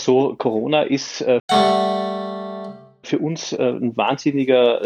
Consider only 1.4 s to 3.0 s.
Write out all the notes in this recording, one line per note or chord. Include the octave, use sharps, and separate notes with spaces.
G3 A3 F#5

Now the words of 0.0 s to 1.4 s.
so, Corona ist äh,